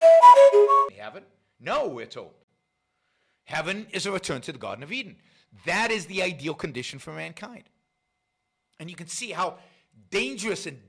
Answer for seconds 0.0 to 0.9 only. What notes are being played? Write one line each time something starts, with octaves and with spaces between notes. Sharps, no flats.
E5
B5
C#5
G#4
C#6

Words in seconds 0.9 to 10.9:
heaven? No, we're told. Heaven is a return to the Garden of Eden. That is the ideal condition for mankind. And you can see how dangerous and